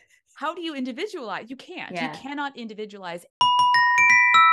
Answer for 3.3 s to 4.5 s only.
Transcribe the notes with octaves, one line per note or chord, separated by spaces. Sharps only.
B5
B5
A#6
D7
B6
E6